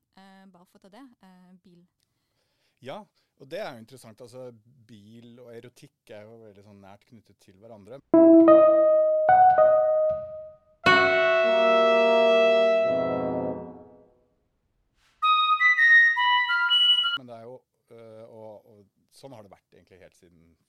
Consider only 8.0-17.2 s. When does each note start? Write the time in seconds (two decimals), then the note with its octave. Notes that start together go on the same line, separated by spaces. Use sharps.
8.14 E4
8.48 D#5
9.29 F#5
9.58 D#5
10.86 F#4 E5
11.44 G3 A#3
12.85 F2 G#2 B2
15.23 D#6
15.60 B6
15.77 A#6
16.17 B5
16.49 F6
16.70 F#7
17.03 F6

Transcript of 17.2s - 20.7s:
Men det er jo, øh, og, og, sånn har det vært egentlig helt siden